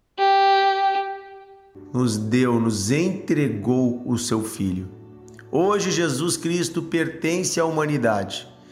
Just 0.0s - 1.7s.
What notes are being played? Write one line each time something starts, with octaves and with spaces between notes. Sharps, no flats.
G4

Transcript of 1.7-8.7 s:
nos deu, nos entregou o seu Filho Hoje Jesus Cristo pertence à humanidade.